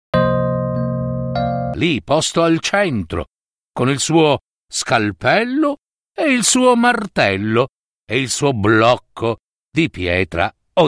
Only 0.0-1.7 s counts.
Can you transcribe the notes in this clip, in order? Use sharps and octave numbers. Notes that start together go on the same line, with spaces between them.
C3 F3 A#3 C5 D#5
C3 F3 A#3
C3 F3 A#3 D5 F5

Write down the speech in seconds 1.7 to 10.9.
lì posto al centro, con il suo scalpello e il suo martello e il suo blocco di pietra o